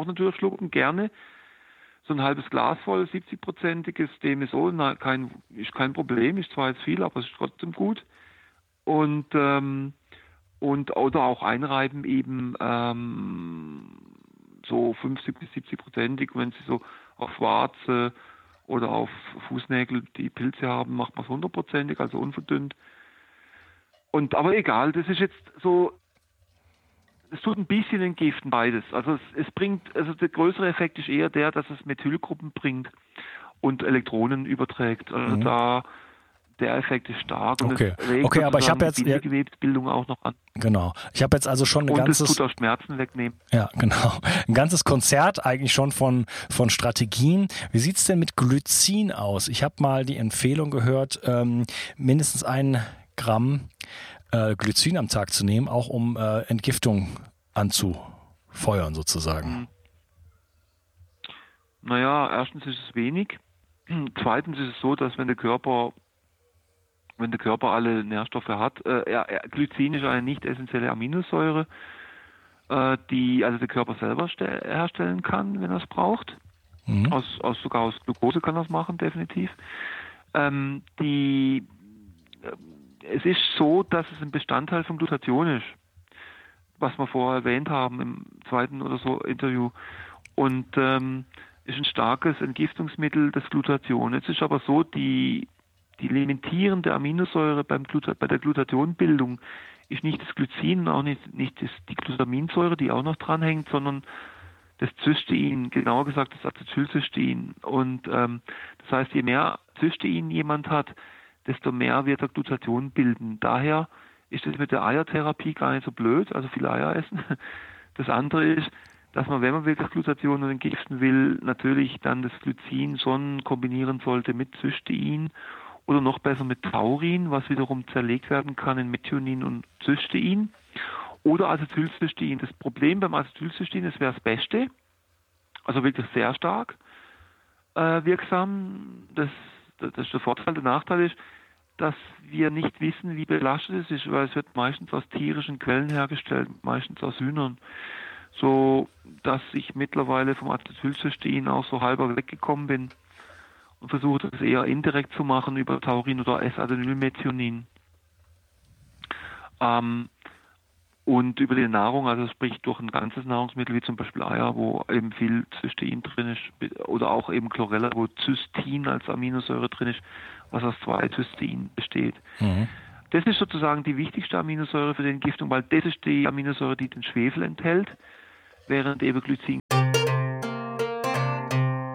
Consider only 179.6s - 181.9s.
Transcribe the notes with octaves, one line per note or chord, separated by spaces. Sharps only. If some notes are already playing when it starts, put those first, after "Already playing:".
C3 G4
A#4
C3
A#3
A#3
C4
C3 D4
C3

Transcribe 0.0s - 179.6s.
natürlich schlucken, gerne. So ein halbes Glas voll, 70-prozentiges DMSO, na, kein, ist kein Problem, ist zwar jetzt viel, aber es ist trotzdem gut. Und, ähm, und, oder auch einreiben eben, ähm, so 50 bis 70 prozentig, wenn sie so auf Warze oder auf Fußnägel die Pilze haben, macht man es hundertprozentig, also unverdünnt. Und aber egal, das ist jetzt so, es tut ein bisschen entgiften beides. Also es, es bringt, also der größere Effekt ist eher der, dass es Methylgruppen bringt und Elektronen überträgt. Also mhm. da der Effekt ist stark. okay, okay aber ich habe jetzt die Gewebsbildung auch noch an. Genau. Ich habe jetzt also schon ein und ganzes. Und tut auch Schmerzen wegnehmen. Ja, genau. Ein ganzes Konzert eigentlich schon von von Strategien. Wie sieht's denn mit Glycin aus? Ich habe mal die Empfehlung gehört, ähm, mindestens ein Gramm äh, Glycin am Tag zu nehmen, auch um äh, Entgiftung anzufeuern sozusagen? Mhm. Naja, erstens ist es wenig. Zweitens ist es so, dass wenn der Körper wenn der Körper alle Nährstoffe hat, äh, ja, Glycin ist eine nicht essentielle Aminosäure, äh, die also der Körper selber herstellen kann, wenn er es braucht. Mhm. Aus, aus, sogar aus Glucose kann er es machen, definitiv. Ähm, die es ist so, dass es ein Bestandteil von Glutation ist, was wir vorher erwähnt haben im zweiten oder so Interview. und ähm, ist ein starkes Entgiftungsmittel des Glutation. Es ist aber so, die, die limitierende Aminosäure beim Gluta, bei der Glutationbildung ist nicht das Glycin, auch nicht, nicht das, die Glutaminsäure, die auch noch dranhängt, sondern das Cystein, genauer gesagt das Acetylcystein. Und ähm, das heißt, je mehr Cystein jemand hat, desto mehr wird er Glutation bilden. Daher ist es mit der Eiertherapie gar nicht so blöd, also viele Eier essen. Das andere ist, dass man, wenn man wirklich Glutation entgiften will, natürlich dann das Glycin schon kombinieren sollte mit Cystein oder noch besser mit Taurin, was wiederum zerlegt werden kann in Methionin und Cystein oder Acetylcystein. Das Problem beim Acetylcystein, das wäre das Beste, also wirklich sehr stark äh, wirksam. Das, das ist der Vorteil. Der Nachteil ist, dass wir nicht wissen, wie belastet es ist, weil es wird meistens aus tierischen Quellen hergestellt, meistens aus Hühnern. So, dass ich mittlerweile vom Acetylcystein auch so halber weggekommen bin und versuche das eher indirekt zu machen über Taurin oder S-Adenylmethionin. Ähm, und über die Nahrung, also sprich durch ein ganzes Nahrungsmittel wie zum Beispiel Eier, wo eben viel Cystein drin ist, oder auch eben Chlorella, wo Cystin als Aminosäure drin ist, was aus zwei Cystein besteht. Mhm. Das ist sozusagen die wichtigste Aminosäure für die Entgiftung, weil das ist die Aminosäure, die den Schwefel enthält, während eben Glycin